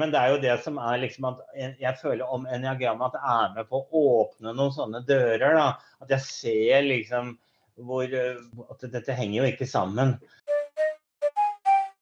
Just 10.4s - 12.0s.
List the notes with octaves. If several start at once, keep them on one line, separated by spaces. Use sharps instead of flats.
D5
D#5
D5
G#5
G5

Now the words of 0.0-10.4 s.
Men det er jo det som er liksom at jeg føler om eniagrammet at det er med på å åpne noen sånne dører. da, At jeg ser liksom hvor At dette henger jo ikke sammen.